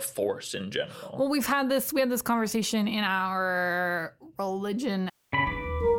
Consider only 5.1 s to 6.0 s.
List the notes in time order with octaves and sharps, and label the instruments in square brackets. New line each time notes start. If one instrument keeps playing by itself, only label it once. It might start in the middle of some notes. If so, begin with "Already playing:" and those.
[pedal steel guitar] C#3 B5
[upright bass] D#4 [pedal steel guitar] B4 D6
[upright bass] D#2
[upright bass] G3 A3 [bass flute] A#4